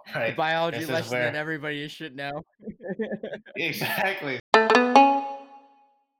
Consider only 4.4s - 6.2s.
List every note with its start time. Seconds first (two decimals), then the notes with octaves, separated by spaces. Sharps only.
4.54 A3
4.70 A3
4.75 B3
4.96 C#4